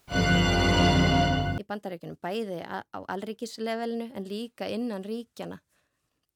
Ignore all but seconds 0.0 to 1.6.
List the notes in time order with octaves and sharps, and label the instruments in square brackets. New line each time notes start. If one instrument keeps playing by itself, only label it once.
[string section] G1 F2 F5 F#6